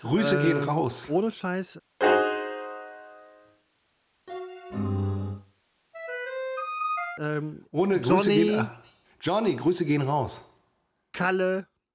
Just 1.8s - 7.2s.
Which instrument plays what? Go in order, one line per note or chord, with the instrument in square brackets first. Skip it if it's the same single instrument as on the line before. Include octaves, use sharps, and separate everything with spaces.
[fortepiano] D#4 F#4 G#4 C5
[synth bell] F#4 F5
[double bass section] G2 [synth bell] G#3 C4 D#6
[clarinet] E5
B4
C5
D#6
D#6
F5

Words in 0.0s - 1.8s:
Grüße äh, gehen raus. Ohne Scheiß.